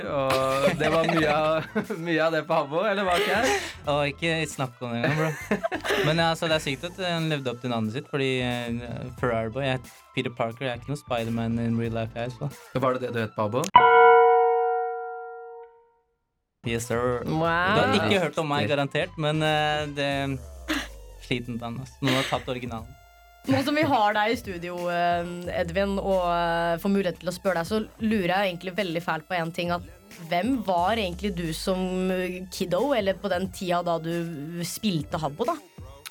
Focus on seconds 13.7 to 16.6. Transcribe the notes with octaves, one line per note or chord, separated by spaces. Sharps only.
A#4 F#5 B5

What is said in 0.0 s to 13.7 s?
Og det var mye av, mye av det på Habbo, eller var ikke jeg? Å, ikke snakk om det engang, bro. Men altså, det er sykt at han levde opp til navnet sitt, fordi uh, Ferrari Boy jeg, Peter Parker jeg er ikke noe Spiderman in real life. Jeg, så. Var det det du het på Habbo?